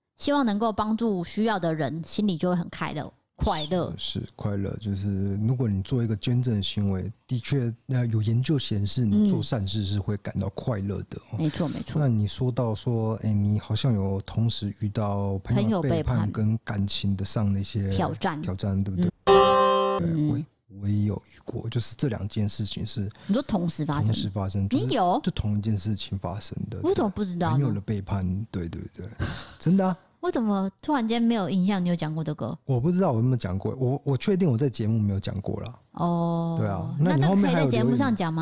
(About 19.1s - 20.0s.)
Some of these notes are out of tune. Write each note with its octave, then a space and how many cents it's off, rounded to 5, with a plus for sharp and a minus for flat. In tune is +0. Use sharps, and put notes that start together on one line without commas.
G3 +0 C4 +0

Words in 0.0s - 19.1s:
希望能够帮助需要的人，心里就会很快乐。快乐是，是快乐，就是如果你做一个捐赠行为，的确，那有研究显示，你做善事是会感到快乐的。没错，没错。那你说到说，哎、欸，你好像有同时遇到朋友背叛跟感情的上的一些挑战，挑战，对不对？